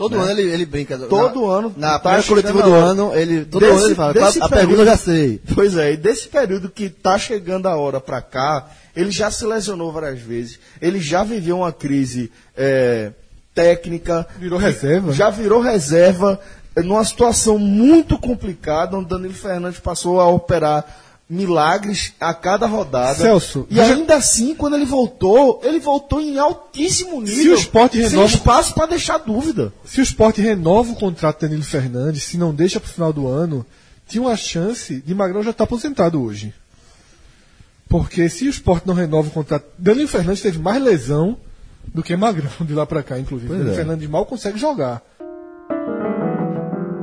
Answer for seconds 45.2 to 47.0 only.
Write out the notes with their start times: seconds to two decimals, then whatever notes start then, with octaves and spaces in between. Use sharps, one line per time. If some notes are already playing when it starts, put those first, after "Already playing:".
Already playing: D#4 F4
45.70 D4 E4
45.87 G#3 A#3
46.00 G#3
46.04 G3 A3
46.21 E3 F#3
46.38 E3 F#3
46.56 E3 F#3
46.72 F3 G3